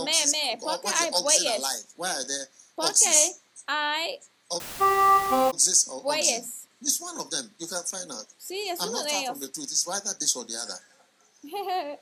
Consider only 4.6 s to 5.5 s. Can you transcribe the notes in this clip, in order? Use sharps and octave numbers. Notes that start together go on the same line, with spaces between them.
G4
C4